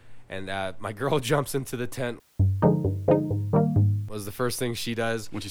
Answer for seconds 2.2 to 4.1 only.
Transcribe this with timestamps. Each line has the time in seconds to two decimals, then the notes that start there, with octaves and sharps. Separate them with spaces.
2.39 G2
2.62 D3 F3 G#3 D#4
2.85 G2
3.08 D3 F3 G#3 D#4
3.31 G#2
3.53 D#3 G3 A#3
3.76 G#2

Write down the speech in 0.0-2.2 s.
And uh, my girl jumps into the tent.